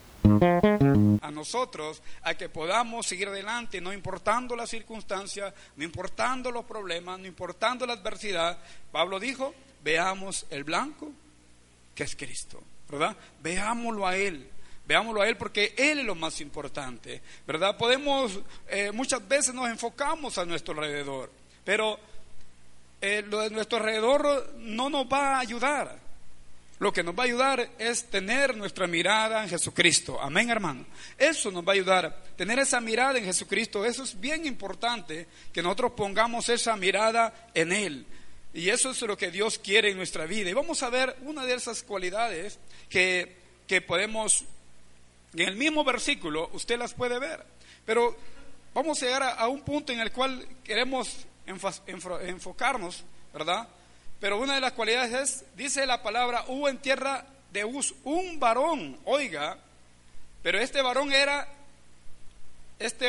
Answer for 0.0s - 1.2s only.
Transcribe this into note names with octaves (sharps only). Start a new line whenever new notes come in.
G#2
F3
G#3
C#3
G#2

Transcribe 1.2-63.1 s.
a nosotros a que podamos seguir adelante, no importando las circunstancias, no importando los problemas, no importando la adversidad. Pablo dijo, veamos el blanco, que es Cristo, ¿verdad? Veámoslo a Él. Veámoslo a Él porque Él es lo más importante, ¿verdad? Podemos, eh, muchas veces nos enfocamos a nuestro alrededor, pero eh, lo de nuestro alrededor no nos va a ayudar. Lo que nos va a ayudar es tener nuestra mirada en Jesucristo. Amén, hermano. Eso nos va a ayudar. Tener esa mirada en Jesucristo. Eso es bien importante que nosotros pongamos esa mirada en Él. Y eso es lo que Dios quiere en nuestra vida. Y vamos a ver una de esas cualidades que, que podemos, en el mismo versículo, usted las puede ver. Pero vamos a llegar a, a un punto en el cual queremos enfocarnos, ¿verdad? Pero una de las cualidades es, dice la palabra, hubo en tierra de Uz un varón, oiga, pero este varón era, este